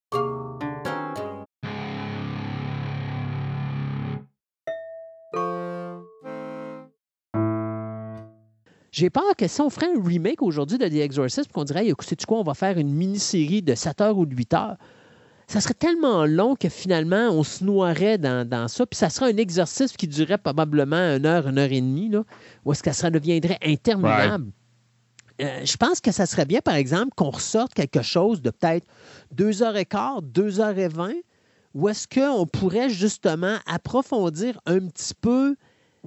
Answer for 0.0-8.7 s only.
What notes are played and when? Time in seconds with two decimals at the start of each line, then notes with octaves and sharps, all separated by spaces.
0.12 D#2 C3 G4 G#4 F5 D6
0.61 D3
0.85 D#3 C4 C#4 F4 F#4 B4 C5
1.16 G2 G#3 D#5
1.63 C#2 G#2
4.67 E5
5.34 F3 A4 C#6
6.24 D#3 A3 C4
7.34 A2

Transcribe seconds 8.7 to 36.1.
J'ai peur que si on ferait un remake aujourd'hui de The Exorcist, qu'on dirait, Hey, sais-tu quoi, on va faire une mini-série de 7 heures ou de 8 heures, ça serait tellement long que finalement, on se noierait dans, dans ça. Puis ça serait un exercice qui durerait probablement une heure, une heure et demie, là, où est-ce que ça deviendrait interminable. Euh, je pense que ça serait bien, par exemple, qu'on ressorte quelque chose de peut-être 2h15, 2h20, où est-ce qu'on pourrait justement approfondir un petit peu